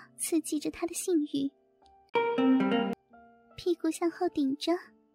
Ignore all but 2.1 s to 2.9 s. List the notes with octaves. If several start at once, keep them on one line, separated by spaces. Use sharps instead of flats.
A#4
C4
G3
A#3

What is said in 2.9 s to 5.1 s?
屁股向后顶着，